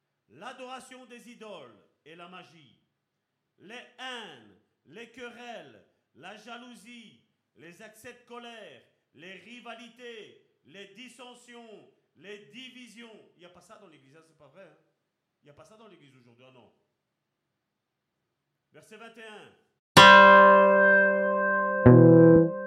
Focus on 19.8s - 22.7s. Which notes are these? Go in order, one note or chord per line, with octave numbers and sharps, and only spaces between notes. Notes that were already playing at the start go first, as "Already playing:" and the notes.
G3 C5
B2 E3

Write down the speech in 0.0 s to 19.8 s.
l'adoration des idoles et la magie, les haines, les querelles, la jalousie, les accès de colère, les rivalités, les dissensions, les divisions. Il n'y a pas ça dans l'Église, hein, c'est pas vrai. Hein. Il n'y a pas ça dans l'Église aujourd'hui, ah non. Verset 21.